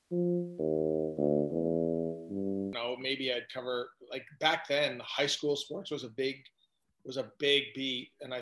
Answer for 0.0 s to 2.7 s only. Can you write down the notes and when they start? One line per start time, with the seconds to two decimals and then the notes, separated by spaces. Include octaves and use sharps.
0.11 F3
0.59 D#2
1.18 D2
1.51 E2
2.30 G2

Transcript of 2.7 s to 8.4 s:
know, maybe I'd cover like back then, high school sports was a big was a big beat, and I